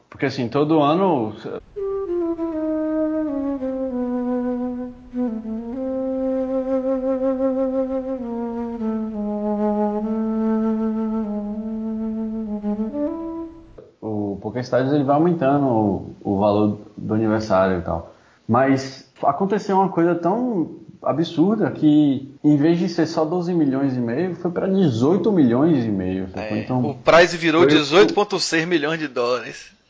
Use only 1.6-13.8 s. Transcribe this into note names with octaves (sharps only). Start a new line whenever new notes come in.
G#4
G4
F4
E4
E4
D#4
C#4
C4
B3
B3
A3
A3
A#3
C#4
C4
B3
A#3
A3
A3
G#3
A3
G#3
A3
G#3
G#3
A3
D4
E4